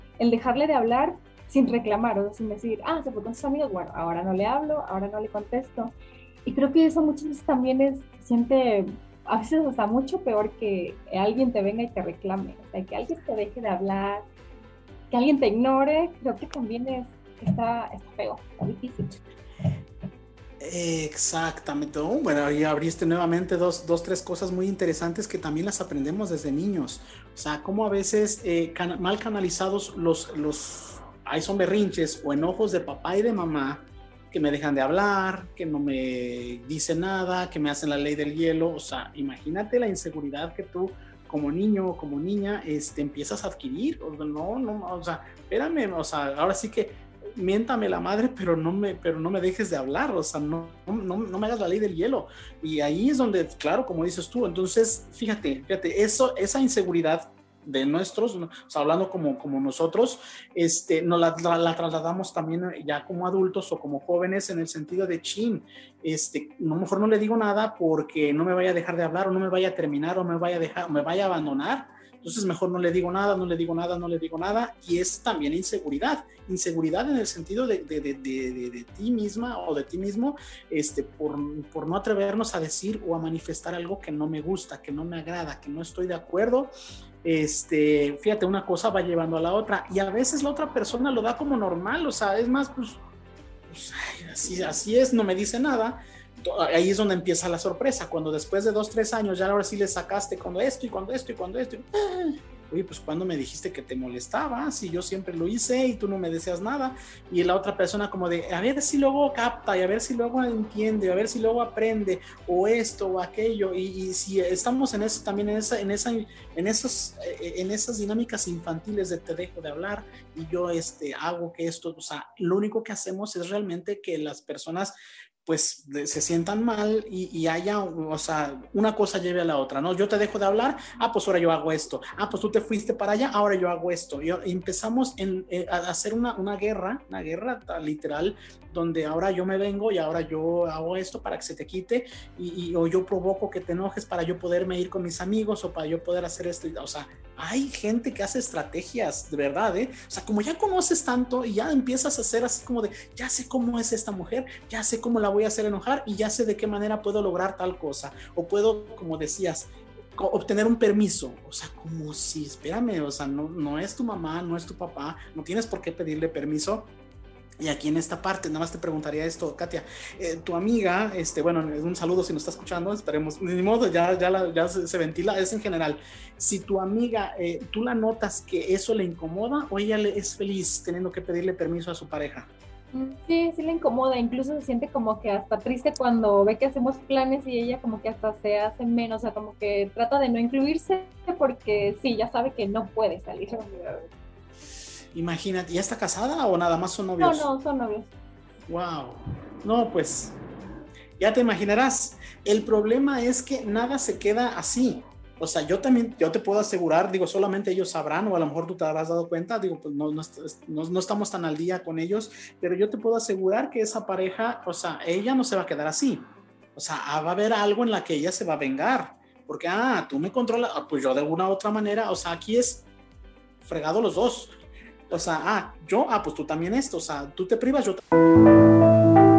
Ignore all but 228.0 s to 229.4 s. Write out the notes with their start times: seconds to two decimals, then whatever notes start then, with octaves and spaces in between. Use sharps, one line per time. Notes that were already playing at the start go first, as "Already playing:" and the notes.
228.12 E3 B4
228.35 A2
228.46 D5
228.58 A2
228.81 A2 E5
229.04 E3
229.16 G4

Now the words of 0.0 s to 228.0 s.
el dejarle de hablar sin reclamar o sin decir, ah, se fue con sus amigos, bueno, ahora no le hablo, ahora no le contesto. Y creo que eso muchas veces también es, siente, a veces hasta mucho peor que alguien te venga y te reclame, o sea, que alguien te deje de hablar, que alguien te ignore, creo que también es, está, está feo, está difícil. Exactamente. Oh, bueno, ahí abriste nuevamente dos, dos, tres cosas muy interesantes que también las aprendemos desde niños. O sea, cómo a veces eh, mal canalizados los, los, ahí son berrinches o enojos de papá y de mamá que me dejan de hablar, que no me dicen nada, que me hacen la ley del hielo. O sea, imagínate la inseguridad que tú como niño o como niña este, empiezas a adquirir. No, no, o sea, espérame, o sea, ahora sí que miéntame la madre, pero no me, pero no me dejes de hablar, o sea, no, no, no, me hagas la ley del hielo. Y ahí es donde, claro, como dices tú, entonces, fíjate, fíjate, eso, esa inseguridad de nuestros, hablando como, como nosotros, este, nos la, la, la, trasladamos también ya como adultos o como jóvenes en el sentido de chin, este, a lo mejor no le digo nada porque no me vaya a dejar de hablar o no me vaya a terminar o me vaya a dejar, me vaya a abandonar. Entonces mejor no le digo nada, no le digo nada, no le digo nada. Y es también inseguridad. Inseguridad en el sentido de, de, de, de ti misma o de ti mismo, este, por, por, no atrevernos a decir o a manifestar algo que no me gusta, que no me agrada, que no estoy de acuerdo. Este, fíjate, una cosa va llevando a la otra. Y a veces la otra persona lo da como normal. O sea, es más, pues pues, así, así es, no me dice nada. Ahí es donde empieza la sorpresa, cuando después de dos, tres años ya ahora sí le sacaste cuando esto y cuando esto y cuando esto. Y, oye, pues cuando me dijiste que te molestaba, si yo siempre lo hice y tú no me deseas nada, y la otra persona como de, a ver si luego capta y a ver si luego entiende, a ver si luego aprende, o esto o aquello, y, si estamos en eso también, en, esa, en, esa, en, esos, eh, en esas dinámicas infantiles de te dejo de hablar y yo este, hago que esto, o sea, lo único que hacemos es realmente que las personas pues se sientan mal y, haya, o sea, una cosa lleve a la otra, ¿no? Yo te dejo de hablar, ah, pues ahora yo hago esto, ah, pues tú te fuiste para allá, ahora yo hago esto. Y empezamos eh, a hacer una, una, guerra, una guerra literal, donde ahora yo me vengo y ahora yo hago esto para que se te quite, y, o yo provoco que te enojes para yo poderme ir con mis amigos o para yo poder hacer esto. O sea, hay gente que hace estrategias, de verdad, ¿eh? O sea, como ya conoces tanto y ya empiezas a hacer así como de, ya sé cómo es esta mujer, ya sé cómo la voy a hacer enojar y ya sé de qué manera puedo lograr tal cosa. O puedo, como decías, obtener un permiso. O sea, como si, espérame, o sea, no, no es tu mamá, no es tu papá, no tienes por qué pedirle permiso. Y aquí en esta parte, nada más te preguntaría esto, Katia, eh, tu amiga, este, bueno, un saludo si nos está escuchando, esperemos, ni modo, ya, ya, ya se, ventila, es en general. Si tu amiga, eh, tú la notas que eso le incomoda o ella le es feliz teniendo que pedirle permiso a su pareja. Sí, sí le incomoda, incluso se siente como que hasta triste cuando ve que hacemos planes y ella como que hasta se hace menos, o sea, como que trata de no incluirse porque sí, ya sabe que no puede salir. Imagínate, ¿ya está casada o nada más son novios? No, no, son novios. Wow. No, pues ya te imaginarás. El problema es que nada se queda así. O sea, yo también, yo te puedo asegurar, digo, solamente ellos sabrán, o a lo mejor tú te habrás dado cuenta, digo, pues no, no, no, estamos tan al día con ellos, pero yo te puedo asegurar que esa pareja, o sea, ella no se va a quedar así. O sea, ah, va a haber algo en la que ella se va a vengar, porque, ah, tú me controlas, ah, pues yo de alguna u otra manera, o sea, aquí es fregado los dos. O sea, ah, yo, ah, pues tú también esto, o sea, tú te privas, yo,